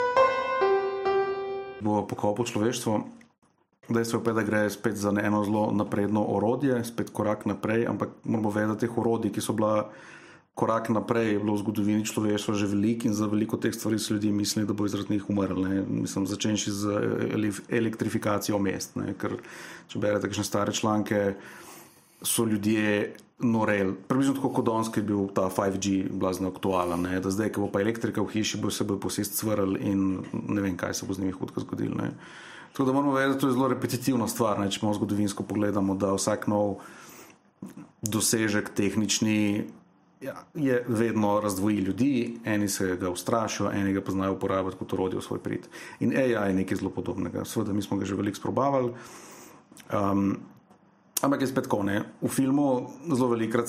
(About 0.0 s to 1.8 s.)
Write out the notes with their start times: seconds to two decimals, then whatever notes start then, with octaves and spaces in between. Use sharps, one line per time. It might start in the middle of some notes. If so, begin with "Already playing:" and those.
Already playing: B4
0.17 C5
0.61 G4
1.05 G4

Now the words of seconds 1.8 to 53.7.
bo pokopal človeštvo. Dejstvo je, da gre spet za eno zelo napredno orodje, spet korak naprej, ampak moramo vedeti, teh orodij, ki so bila korak naprej, je bilo v zgodovini človeštva že veliko in za veliko teh stvari so ljudje mislili, da bo zaradi njih umrl. ne. Mislim, začenši z ele- elektrifikacijo mest. Ne, ker če berete kakšne stare članke, so ljudje noreli. Približno tako kot danes, ki je bil ta 5G blazno aktualen, ne? da zdaj, ko bo pa elektrika v hiši, bo se bo posest cvrl in ne vem, kaj se bo z njimi hudko zgodilo. Tako da moramo vedeti, da to je zelo repetitivna stvar, ne? če malo zgodovinsko pogledamo, da vsak nov dosežek tehnični ja, je vedno razdvoji ljudi, eni se ga ustrašijo, eni ga pa znajo uporabljati kot orodje v svoj prid. In AI je nekaj zelo podobnega. Sveda, mi smo ga že veliko sprobavali. Um, Ampak je spet tako, ne. V filmu zelo velikrat